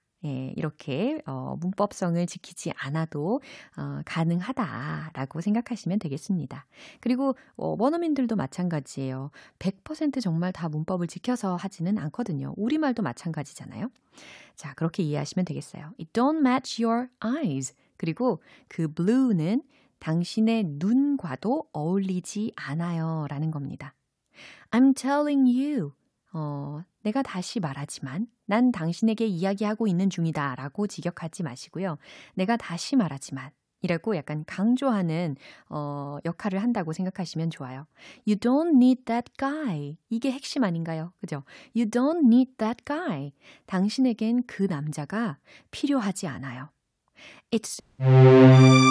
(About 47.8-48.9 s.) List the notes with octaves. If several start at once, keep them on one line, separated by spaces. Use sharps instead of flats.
C3
D6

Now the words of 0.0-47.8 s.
예, 이렇게 어, 문법성을 지키지 않아도 어, 가능하다라고 생각하시면 되겠습니다. 그리고 어, 원어민들도 마찬가지예요. 100% 정말 다 문법을 지켜서 하지는 않거든요. 우리말도 마찬가지잖아요. 자, 그렇게 이해하시면 되겠어요. It don't match your eyes. 그리고 그 blue는 당신의 눈과도 어울리지 않아요. 라는 겁니다. I'm telling you. 어, 내가 다시 말하지만 난 당신에게 이야기하고 있는 중이다 라고 직역하지 마시고요. 내가 다시 말하지만 이라고 약간 강조하는 어, 역할을 한다고 생각하시면 좋아요. You don't need that guy. 이게 핵심 아닌가요? 그죠? You don't need that guy. 당신에겐 그 남자가 필요하지 않아요. It's